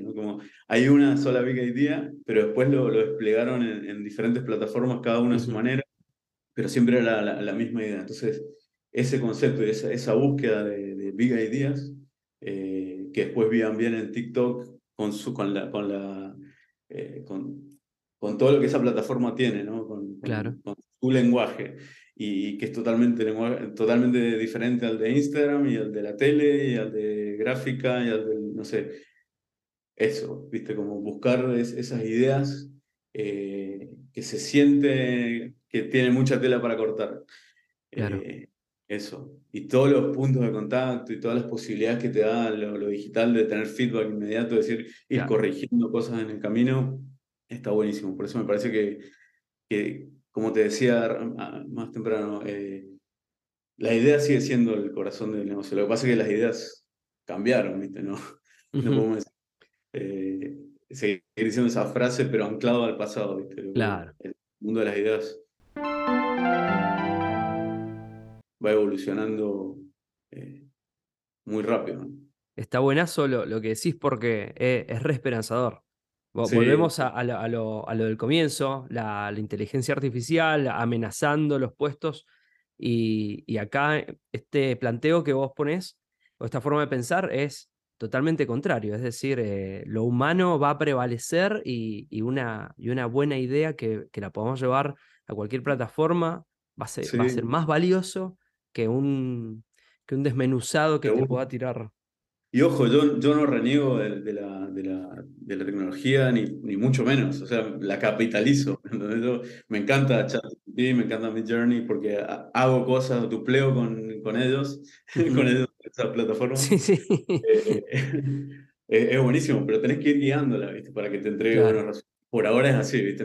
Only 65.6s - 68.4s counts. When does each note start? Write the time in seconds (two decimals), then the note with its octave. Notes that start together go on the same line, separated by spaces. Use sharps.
65.76 D4
65.84 C6 E6
66.07 B3 A5 C6
66.37 F3 G5
66.45 F5
66.53 E5 G5
66.67 G2 F5 A5
66.98 E3 G5 B5
67.21 E5 G5
67.29 A2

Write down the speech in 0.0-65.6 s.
¿no? Como hay una sola Big Idea, pero después lo, lo desplegaron en, diferentes plataformas, cada una a su manera, pero siempre era la, la, misma idea. Entonces, ese concepto y esa, esa búsqueda de, de Big Ideas, eh, que después vivan bien en TikTok con, su, con, la, con, la, eh, con, con todo lo que esa plataforma tiene, ¿no? Claro. con su lenguaje y que es totalmente, totalmente diferente al de Instagram y al de la tele y al de gráfica y al de, no sé, eso, viste, como buscar esas ideas eh, que se siente que tiene mucha tela para cortar. Claro. Eh, Eso. Y todos los puntos de contacto y todas las posibilidades que te da lo, digital de tener feedback inmediato, es decir, ir corrigiendo cosas en el camino, está buenísimo. Por eso me parece que, que como te decía más temprano, eh, la idea sigue siendo el corazón del negocio. Lo que pasa es que las ideas cambiaron, ¿viste? No, no podemos eh, seguir diciendo esa frase, pero anclado al pasado, ¿viste? Claro. El mundo de las ideas